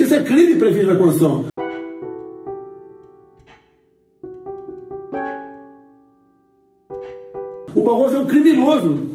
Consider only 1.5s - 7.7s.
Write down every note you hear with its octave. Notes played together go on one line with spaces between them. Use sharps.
E4 G4 B4 F#5 B5
F#4 A4
G4
F#4
G4
F#4
G4
C#4 F#4 A4 C#5 G5
G4 B4
G4 B4